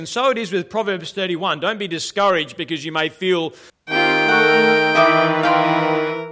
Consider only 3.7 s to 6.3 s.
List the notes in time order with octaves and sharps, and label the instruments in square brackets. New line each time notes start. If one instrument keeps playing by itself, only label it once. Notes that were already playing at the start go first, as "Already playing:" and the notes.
[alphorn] D#3 [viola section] C4 F4 G4 [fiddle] G5
[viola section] A3 A4 A#4 [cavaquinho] F#5 C#6
[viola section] E3 B4 [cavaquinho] D#5 E5 D6
[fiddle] A#4 [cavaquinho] F5 G5 C6